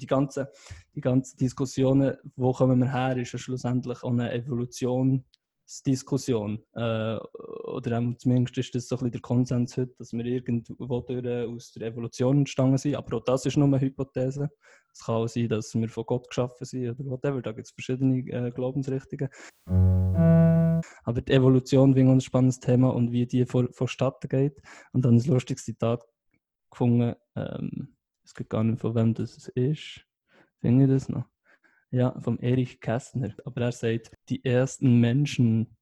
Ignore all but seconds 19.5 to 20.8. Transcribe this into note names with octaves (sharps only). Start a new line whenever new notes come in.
F#2
E3